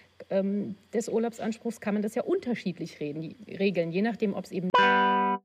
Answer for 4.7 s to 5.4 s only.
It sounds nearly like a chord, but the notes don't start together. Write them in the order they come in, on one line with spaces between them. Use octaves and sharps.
B4 G3 B3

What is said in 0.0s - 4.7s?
ähm, des Urlaubsanspruchs kann man das ja unterschiedlich reden, regeln, je nachdem, ob es eben